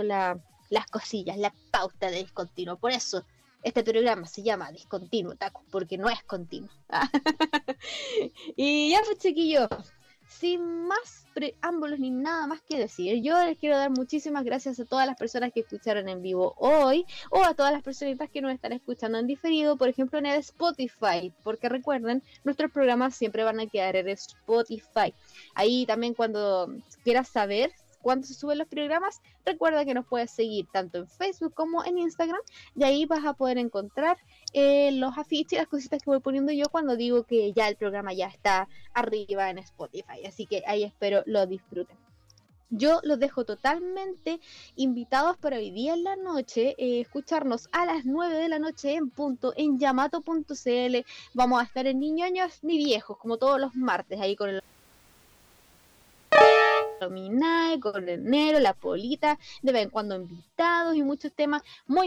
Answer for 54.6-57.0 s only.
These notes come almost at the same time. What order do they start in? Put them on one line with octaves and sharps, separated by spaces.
D#5 D5 G#5 A4 F5